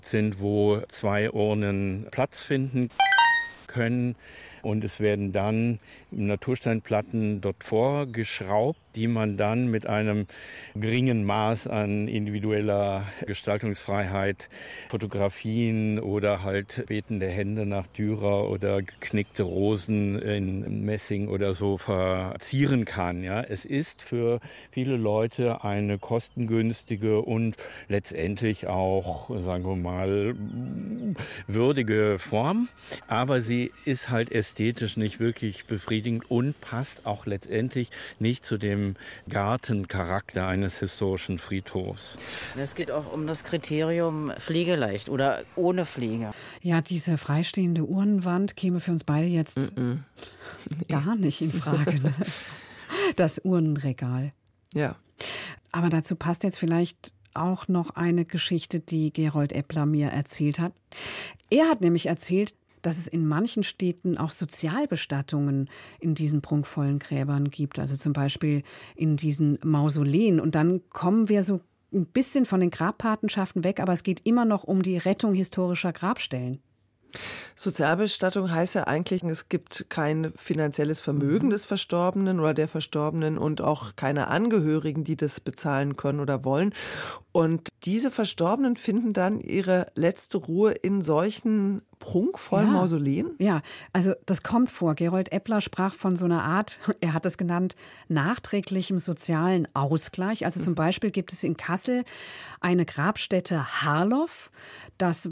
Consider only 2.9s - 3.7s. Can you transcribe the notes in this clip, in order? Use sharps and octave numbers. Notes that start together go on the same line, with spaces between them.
G5
B6
G6
A#5
A#6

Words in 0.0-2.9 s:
sind, wo zwei Urnen Platz finden